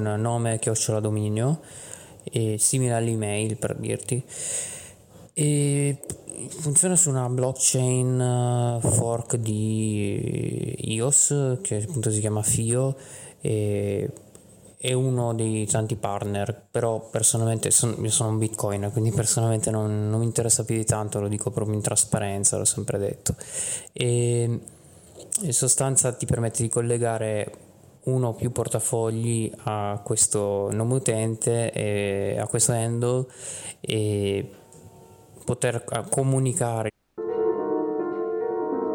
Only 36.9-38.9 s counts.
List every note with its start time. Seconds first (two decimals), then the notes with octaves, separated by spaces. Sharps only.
37.18 F4 A4
37.28 F#4 A#4
37.38 F4 A4
37.48 F4 A4
37.58 D#4 F#4
37.99 F4 A4
38.40 F#4 A#4
38.51 F4 A4
38.62 D#4 F#4
38.72 C4 D#4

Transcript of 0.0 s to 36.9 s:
nome chiocciola dominio, e simile all'email per dirti. E funziona su una blockchain uh, fork di iOS che appunto si chiama FIO e è uno dei tanti partner, però personalmente son, io sono un bitcoin, quindi personalmente non, non, mi interessa più di tanto, lo dico proprio in trasparenza, l'ho sempre detto. E in sostanza ti permette di collegare uno o più portafogli a questo nome utente, a questo handle e poter eh, comunicare